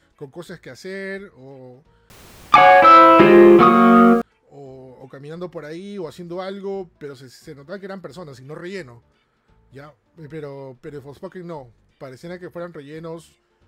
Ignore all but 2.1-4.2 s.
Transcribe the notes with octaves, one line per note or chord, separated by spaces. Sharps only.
C#5 F#5 G#5 D6
E4 C5 E6
G#3 F4 G4 C5 D#5
F#3 A#3 C#6 D#6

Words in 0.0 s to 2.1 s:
con cosas que hacer o,